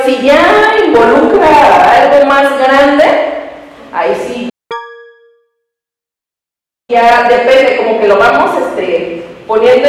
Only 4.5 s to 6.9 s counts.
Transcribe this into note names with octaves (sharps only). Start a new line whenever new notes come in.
A#4 D6 G#6